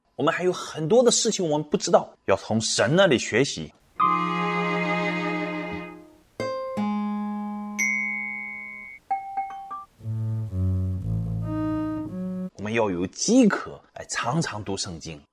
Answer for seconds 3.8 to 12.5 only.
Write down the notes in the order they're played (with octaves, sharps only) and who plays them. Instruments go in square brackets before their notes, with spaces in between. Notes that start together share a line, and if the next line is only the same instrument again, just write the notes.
[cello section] F3 D#4 G#4 [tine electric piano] C6 D6 D#6
[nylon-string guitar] C5
G#3
[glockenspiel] C7 C#7
[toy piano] G5
G5
C#6
D6
[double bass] A2
F#2
A1
D#4
F#3